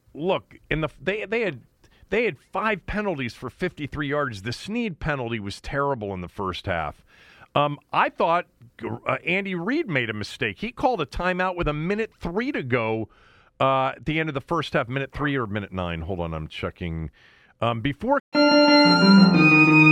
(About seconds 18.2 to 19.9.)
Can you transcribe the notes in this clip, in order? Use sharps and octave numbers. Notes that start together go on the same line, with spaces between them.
D4 F6
D4
D4
F2
G3
F2
D#3 D#6
D#3
D#3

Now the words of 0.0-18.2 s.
look, in the they they had they had five penalties for 53 yards. The Sneed penalty was terrible in the first half. Um, I thought uh, Andy Reid made a mistake. He called a timeout with a minute three to go uh, at the end of the first half, minute three or minute nine. Hold on, I'm checking. Um, before